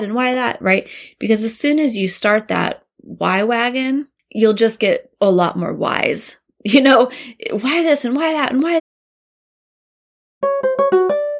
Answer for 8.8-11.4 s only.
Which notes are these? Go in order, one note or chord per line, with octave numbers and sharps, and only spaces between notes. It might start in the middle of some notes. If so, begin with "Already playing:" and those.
C#5
C5
C#5
F#4
D5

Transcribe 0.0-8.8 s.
and why that, right? Because as soon as you start that why wagon, you'll just get a lot more wise you know, why this and why that and why